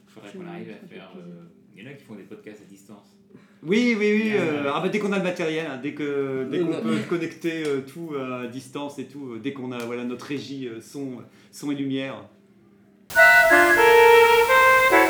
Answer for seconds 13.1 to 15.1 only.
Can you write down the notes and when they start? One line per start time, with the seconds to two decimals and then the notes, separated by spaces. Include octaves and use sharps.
13.16 E5 F5 A#5 F#6
13.49 D4 F4 C6 G#6
13.76 A4 A#4
14.47 C5
14.91 E4 F#4 A4 C#5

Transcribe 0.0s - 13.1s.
Il faudrait Je- qu'on arrive ça à fait faire. plaisir. euh, Il y en a qui font des podcasts à distance. Oui, oui, oui. Euh, ah bah, dès qu'on a le matériel, hein, dès que dès qu'on peut connecter euh, tout à distance et tout, euh, dès qu'on a voilà notre régie euh, son, son et lumière.